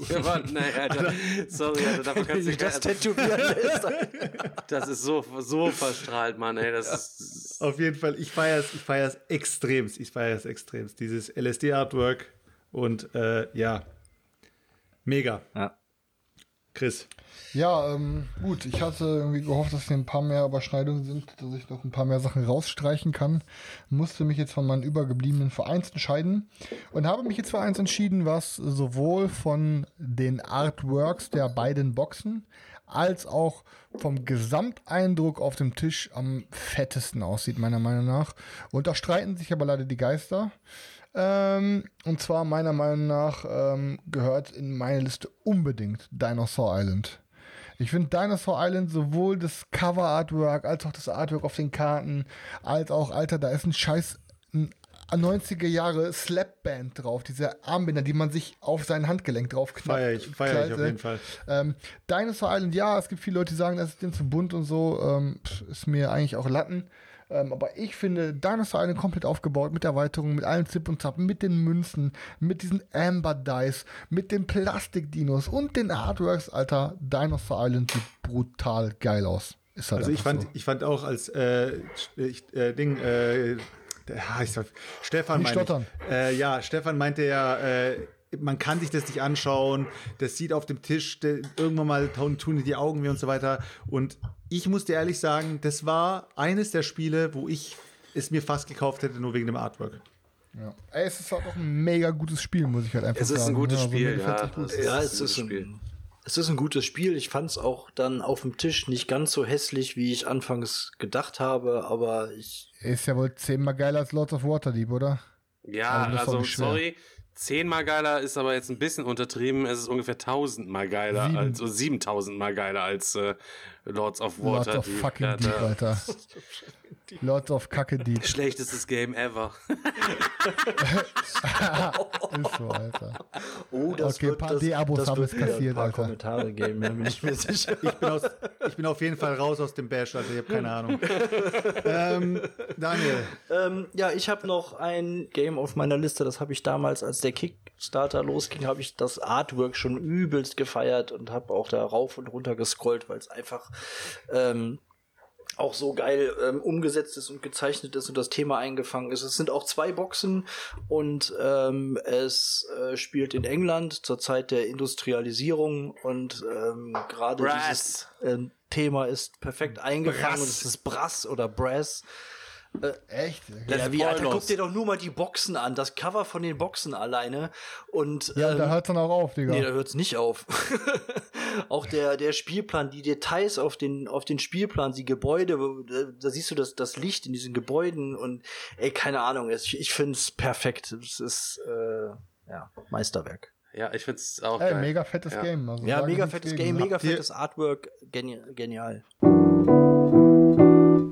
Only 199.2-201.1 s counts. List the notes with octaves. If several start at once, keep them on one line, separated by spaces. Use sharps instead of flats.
F#2 E3 D4 F#4
D3 B3 E4
E3 B3 E4
E3 D4 F#4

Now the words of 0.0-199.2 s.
Ja, warte, nee, Alter. Sorry, Alter, dafür kannst du das das, tätowieren lässt. das ist so, so verstrahlt, Mann, ey. Das ist, Auf jeden Fall, ich feiere es, ich feiere es extremst. Ich feiere es extremst. Dieses LSD-Artwork und äh, ja, mega. Ja. Chris. Ja, ähm, gut, ich hatte irgendwie gehofft, dass hier ein paar mehr Überschneidungen sind, dass ich noch ein paar mehr Sachen rausstreichen kann. Musste mich jetzt von meinen übergebliebenen Vereins entscheiden und habe mich jetzt für eins entschieden, was sowohl von den Artworks der beiden Boxen als auch vom Gesamteindruck auf dem Tisch am fettesten aussieht, meiner Meinung nach. Und da streiten sich aber leider die Geister. Ähm, und zwar meiner Meinung nach ähm, gehört in meine Liste unbedingt Dinosaur Island. Ich finde Dinosaur Island sowohl das Cover Artwork als auch das Artwork auf den Karten, als auch, Alter, da ist ein scheiß ein 90er Jahre Slapband drauf, diese Armbänder, die man sich auf sein Handgelenk drauf knallt. Feier ich, feier ich auf jeden Fall. Ähm, Dinosaur Island, ja, es gibt viele Leute, die sagen, das ist denen zu bunt und so, ähm, ist mir eigentlich auch Latten. Ähm, aber ich finde Dinosaur Island komplett aufgebaut mit Erweiterungen, mit allem Zip und Zap, mit den Münzen, mit diesen Amber Dice, mit den Plastikdinos und den Artworks, Alter. Dinosaur Island sieht brutal geil aus. Halt Also ich fand, so. ich fand auch als äh, ich, äh, Ding, äh, ja, ich sag, Stefan Nicht ich. stottern. Äh, ja, Stefan meinte ja, äh, man kann sich das nicht anschauen, das sieht auf dem Tisch, der, irgendwann mal tun, tun die Augen weh und so weiter. Und ich muss dir ehrlich sagen, das war eines der Spiele, wo ich es mir fast gekauft hätte, nur wegen dem Artwork. Ja. Ey, es ist halt auch ein mega gutes Spiel, muss ich halt einfach Es sagen. ist ein gutes Ja, also mir Spiel, ja. gut. Es Ja, ist es ein ist gutes Spiel. Es ist ein gutes Spiel. Ich fand es auch dann auf dem Tisch nicht ganz so hässlich, wie ich anfangs gedacht habe, aber ich Ist ja wohl zehnmal geiler als Lords of Waterdeep, oder? Ja, Also also sorry. Zehnmal geiler ist aber jetzt ein bisschen untertrieben. Es ist ungefähr tausendmal geiler Sieben. als, also siebentausendmal geiler als äh, Lords of Lords Water. of fucking Deep, Alter. Lords of Kacke Deep. Schlechtestes Game ever. Ist so, Alter. oh, Okay, ein paar D-Abos haben es kassiert, ein paar Alter. Kommentare geben, bin ich mir sicher. Ich bin, aus, ich bin auf jeden Fall raus aus dem Bash, also ich habe keine Ahnung. ähm, Daniel, ähm, ja, ich habe noch ein Game auf meiner Liste, das habe ich damals, als der Kickstarter losging, habe ich das Artwork schon übelst gefeiert und habe auch da rauf und runter gescrollt, weil es einfach ähm, auch so geil ähm, umgesetzt ist und gezeichnet ist und das Thema eingefangen ist. Es sind auch zwei Boxen und ähm, es äh, spielt in England zur Zeit der Industrialisierung und ähm, gerade dieses ähm, Thema ist perfekt eingefangen Brass. und es ist Brass oder Brass. Echt? Ja, wie, Alter, guck dir doch nur mal die Boxen an, das Cover von den Boxen alleine und Ja, ähm, da hört's dann auch auf, Digga. Nee, da hört's nicht auf. auch der, der Spielplan, die Details auf den, auf den Spielplan, die Gebäude, da, da siehst du das, das Licht in diesen Gebäuden und ey, keine Ahnung, ich, ich find's perfekt. Es ist äh, ja, Meisterwerk. Ja, ich find's auch Ey, geil. mega fettes Ja. Game. Also Ja, mega fettes. Game, mega fettes Artwork, geni genial.